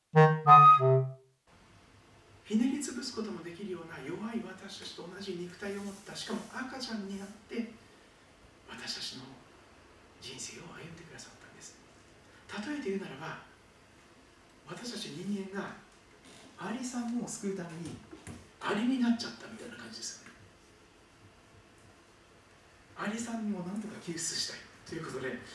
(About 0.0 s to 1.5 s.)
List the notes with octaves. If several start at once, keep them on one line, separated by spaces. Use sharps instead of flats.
D#3
D3 D#6
C3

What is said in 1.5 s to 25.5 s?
ひねり潰すこともできるような弱い私たちと同じ肉体を持ったしかも赤ちゃんになって私たちの人生を歩んでくださったんです。例えて言うならば私たち人間がアリさんを救うためにアリになっちゃったみたいな感じですよね。アリさんをなんとか救出したいということで